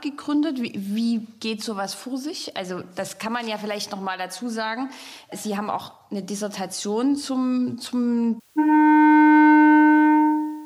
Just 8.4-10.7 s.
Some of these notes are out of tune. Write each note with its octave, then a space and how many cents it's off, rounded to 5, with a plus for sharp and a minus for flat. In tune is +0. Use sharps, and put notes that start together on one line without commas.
D#4 -40